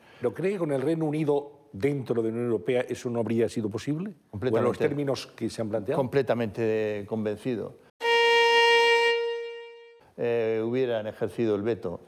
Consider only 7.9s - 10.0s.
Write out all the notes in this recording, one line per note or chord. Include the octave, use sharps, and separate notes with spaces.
A#4